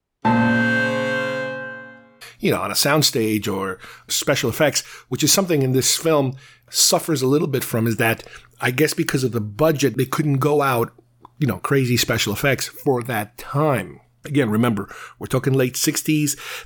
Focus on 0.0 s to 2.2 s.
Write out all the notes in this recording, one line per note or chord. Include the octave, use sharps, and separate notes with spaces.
A#2 C#3 C5 A5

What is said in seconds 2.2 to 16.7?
you know, on a soundstage or special effects, which is something in this film suffers a little bit from is that I guess because of the budget, they couldn't go out, you know, crazy special effects for that time. Again, remember, we're talking late 60s.